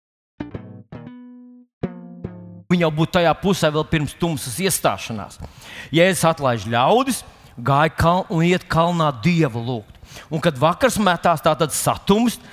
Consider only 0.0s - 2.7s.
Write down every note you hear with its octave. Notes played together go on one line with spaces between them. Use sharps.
A#1 D4
G#2 B2 F#3 A3
A#2 D#3
B3
F3 A#3 B3
D2 G#2 F3